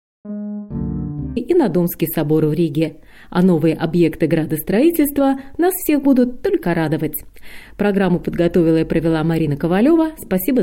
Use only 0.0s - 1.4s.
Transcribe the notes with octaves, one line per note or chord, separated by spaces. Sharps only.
G#3
C2 F#2 A#2 D3
C#2 C3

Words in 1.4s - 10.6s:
и на Домский собор в Риге. А новые объекты градостроительства нас всех будут только радовать. Программу подготовила и провела Марина Ковалева. Спасибо